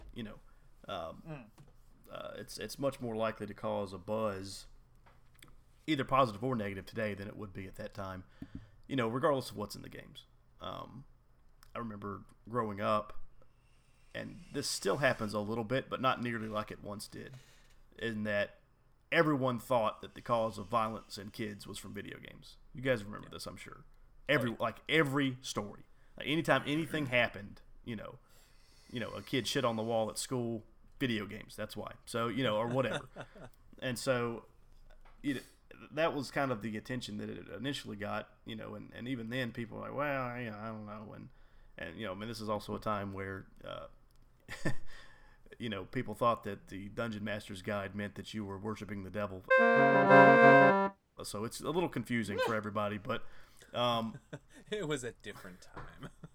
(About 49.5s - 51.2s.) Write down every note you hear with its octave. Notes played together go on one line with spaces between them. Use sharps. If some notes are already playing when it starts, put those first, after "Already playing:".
Already playing: C5
A#3
C#3
G3
C#3 C5
A#3
C#3
G3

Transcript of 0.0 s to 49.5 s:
You know, um, uh, it's it's much more likely to cause a buzz, either positive or negative today than it would be at that time. You know, regardless of what's in the games. Um, I remember growing up, and this still happens a little bit, but not nearly like it once did. In that everyone thought that the cause of violence in kids was from video games. You guys remember this, I'm sure. Every like every story, like anytime anything happened, you know, you know, a kid shit on the wall at school, video games. That's why. So you know, or whatever. and so, you know, that was kind of the attention that it initially got. You know, and, and even then, people were like, well, I, I don't know, and and you know, I mean, this is also a time where. Uh, you know, people thought that the Dungeon Master's Guide meant that you were worshiping the devil.